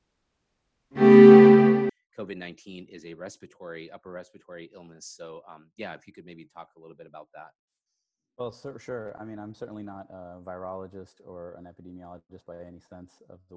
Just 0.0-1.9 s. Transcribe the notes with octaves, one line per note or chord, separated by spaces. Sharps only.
C#3 A3 B3 G4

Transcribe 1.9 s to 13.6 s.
COVID 19 is a respiratory, upper respiratory illness. So, um, yeah, if you could maybe talk a little bit about that. Well, sure. I mean, I'm certainly not a virologist or an epidemiologist by any sense of the